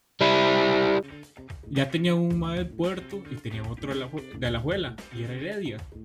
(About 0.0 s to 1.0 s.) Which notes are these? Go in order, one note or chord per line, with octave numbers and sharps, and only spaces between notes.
G3 E4